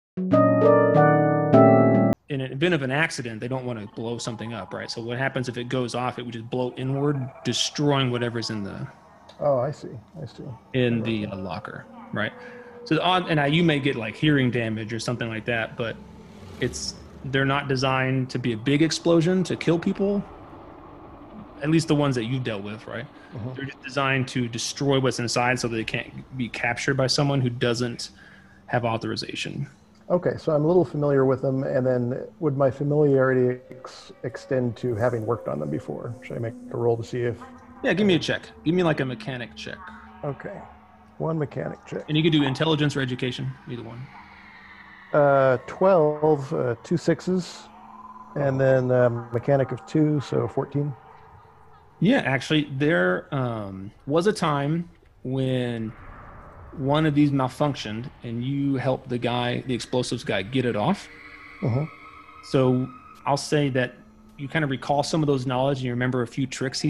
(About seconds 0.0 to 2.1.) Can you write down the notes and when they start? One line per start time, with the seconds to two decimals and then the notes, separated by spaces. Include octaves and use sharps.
0.17 F#3
0.31 A#2 C#4 D4 D#5
0.61 A4 A#4 D5
0.94 D#3 D5 F#5
1.53 A#2 A3 C4 C#4 G4 E5
1.94 G3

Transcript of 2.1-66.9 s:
in an event of an accident they don't want to blow something up right so what happens if it goes off it would just blow inward destroying whatever's in the Oh, I see. I see. in the uh, locker, right? So odd, and now you may get like hearing damage or something like that, but it's they're not designed to be a big explosion to kill people. At least the ones that you've dealt with, right? They're just designed to destroy what's inside, so that they can't be captured by someone who doesn't have authorization. Okay, so I'm a little familiar with them, and then would my familiarity ex- extend to having worked on them before? Should I make a roll to see if? Yeah, give me a check. Give me like a mechanic check, Okay, one mechanic check. and you can do intelligence or education, either one. Uh, 12, uh, two sixes, and then um, mechanic of two, so 14. Yeah, actually, there um, was a time when one of these malfunctioned, and you helped the guy, the explosives guy, get it off. Mhm. So I'll say that you kind of recall some of those knowledge, and you remember a few tricks he